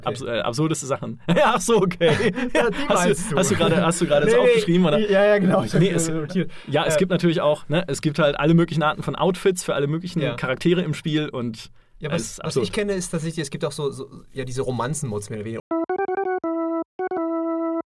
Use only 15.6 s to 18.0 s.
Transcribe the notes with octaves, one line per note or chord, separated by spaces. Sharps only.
E4
F#4
G4
F#4
G4
F#4
E4
F#4
F#4
E4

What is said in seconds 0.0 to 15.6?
abs äh, absurdeste Sachen. ja, ach so, okay. Ja, die hast, du, hast du gerade hast du gerade das Nee, nee, aufgeschrieben, oder? Ja, ja, genau. Ich Nee, das es- notiert. Ja, es Äh, gibt natürlich auch, ne, es gibt halt alle möglichen Arten von Outfits für alle möglichen Ja. Charaktere im Spiel und Ja, was, was absurd. ich kenne, ist tatsächlich, es gibt auch so, so ja, diese Romanzen-Mods mehr oder weniger,